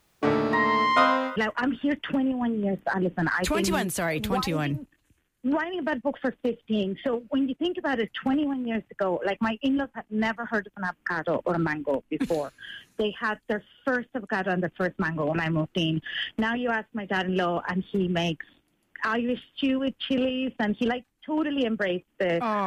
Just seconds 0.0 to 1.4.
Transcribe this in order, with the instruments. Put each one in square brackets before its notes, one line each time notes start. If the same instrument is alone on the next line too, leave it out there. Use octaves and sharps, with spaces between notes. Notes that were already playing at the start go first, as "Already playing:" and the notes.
[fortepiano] D#2 A#2 D3 [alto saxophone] A3
[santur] A#5 [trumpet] C6
[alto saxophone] C4 [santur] B4 C5 [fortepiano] D#5 F5 D#6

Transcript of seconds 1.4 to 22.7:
Like I'm here 21 years, Alison. I've 21, sorry, 21. Writing, about books for 15. So when you think about it, 21 years ago, like my in-laws had never heard of an avocado or a mango before. they had their first avocado and their first mango when I moved in. Now you ask my dad-in-law and he makes Irish stew with chilies and he like totally embraced the,